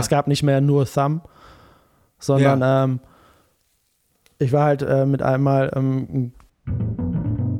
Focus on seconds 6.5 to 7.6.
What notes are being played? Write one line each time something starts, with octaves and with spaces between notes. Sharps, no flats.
D#1 C2 G2 B2
E1 A2 G3
F#1 F2 B3
A1 D#3 F3 G3
E1 B1 A2 D4
G2 B2 B3 D4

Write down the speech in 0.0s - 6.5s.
es gab nicht mehr nur Thumb, sondern ähm, ich war halt äh, mit einmal ähm, ein